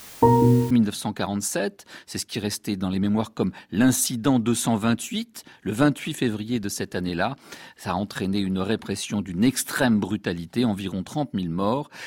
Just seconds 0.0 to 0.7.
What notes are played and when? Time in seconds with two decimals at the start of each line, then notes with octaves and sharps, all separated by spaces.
0.22 B2 A#4 A#5
0.42 B2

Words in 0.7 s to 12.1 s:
1947. C'est ce qui restait dans les mémoires comme l'incident 228, le 28 février de cette année-là. Ça a entraîné une répression d'une extrême brutalité, environ 30 000 morts.